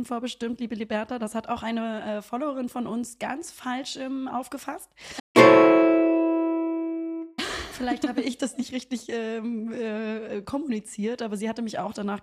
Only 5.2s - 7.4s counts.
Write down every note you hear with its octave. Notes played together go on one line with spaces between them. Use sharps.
E4 F#4 A4 C5 C#5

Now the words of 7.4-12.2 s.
Vielleicht habe ich das nicht richtig ähm, äh, kommuniziert, aber sie hatte mich auch danach